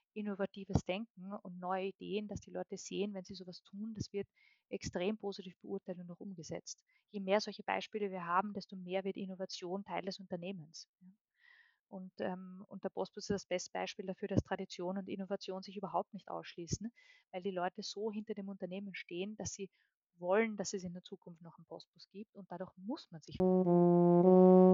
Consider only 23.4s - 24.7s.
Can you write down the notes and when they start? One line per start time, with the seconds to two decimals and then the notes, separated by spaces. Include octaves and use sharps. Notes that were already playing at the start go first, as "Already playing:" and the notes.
Already playing: F#3
23.66 F3
24.24 F#3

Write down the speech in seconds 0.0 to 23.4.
innovatives Denken und neue Ideen, dass die Leute sehen, wenn sie sowas tun, das wird extrem positiv beurteilt und auch umgesetzt. Je mehr solche Beispiele wir haben, desto mehr wird Innovation Teil des Unternehmens. Ja. Und, ähm, und der Postbus ist das beste Beispiel dafür, dass Tradition und Innovation sich überhaupt nicht ausschließen, weil die Leute so hinter dem Unternehmen stehen, dass sie wollen, dass es in der Zukunft noch einen Postbus gibt und dadurch muss man sich